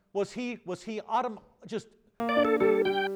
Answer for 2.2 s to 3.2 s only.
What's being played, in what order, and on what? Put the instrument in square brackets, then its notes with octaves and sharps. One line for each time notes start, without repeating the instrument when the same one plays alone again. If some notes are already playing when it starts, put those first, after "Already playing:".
Already playing: [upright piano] A#3
[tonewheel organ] D5
[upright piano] D4
[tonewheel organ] A4
[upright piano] G3 [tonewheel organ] A4
[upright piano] G3 [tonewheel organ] G5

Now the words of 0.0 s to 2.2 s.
was he, was he autom- just